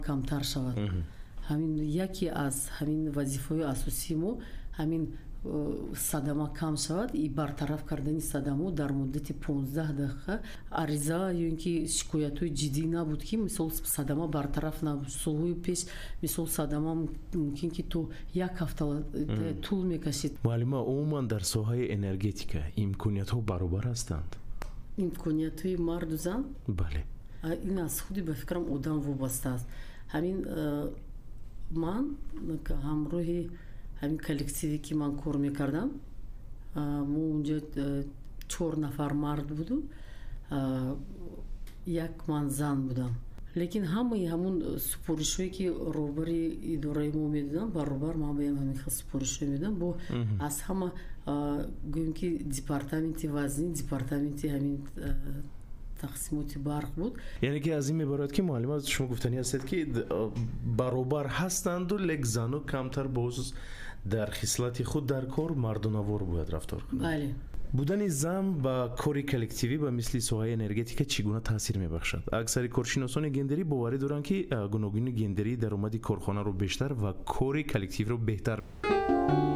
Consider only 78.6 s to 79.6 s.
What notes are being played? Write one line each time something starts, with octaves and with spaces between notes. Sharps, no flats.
G#4
A3 G4
C#4 F4
D3 F#4